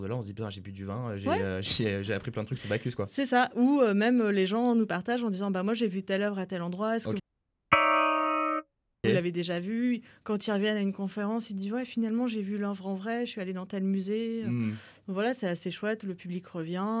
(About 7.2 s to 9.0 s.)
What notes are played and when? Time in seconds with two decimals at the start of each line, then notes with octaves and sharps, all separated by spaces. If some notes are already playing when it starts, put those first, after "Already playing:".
7.73 D#4 C#5 D5 E5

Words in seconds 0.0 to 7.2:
de là on se dit j'ai bu du vin, j'ai Ouais. euh, appris plein de trucs sur Bacchus quoi. C'est ça. Ou euh, même euh, les gens nous partagent en disant bah moi j'ai vu telle œuvre à tel endroit. Est-ce que Ok.